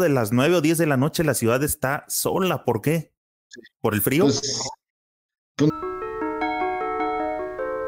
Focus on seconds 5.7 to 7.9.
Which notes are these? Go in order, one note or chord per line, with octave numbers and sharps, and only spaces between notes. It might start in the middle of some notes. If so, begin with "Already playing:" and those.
Already playing: D#4 E6
F#4
A4
D#4
D#4 F#5
F#4 F#5
A4
D#4 F#5
D#4 D#5
F#4
A4 C5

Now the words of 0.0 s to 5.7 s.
de las nueve o diez de la noche la ciudad está sola. ¿Por qué? ¿Por el frío? Pues, pues,